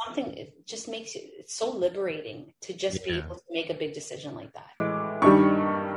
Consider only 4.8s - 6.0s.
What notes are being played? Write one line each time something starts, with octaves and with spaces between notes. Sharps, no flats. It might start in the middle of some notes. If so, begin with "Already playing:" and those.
Already playing: A2 E3 G#3 D6
G2 D#3 G3 C#6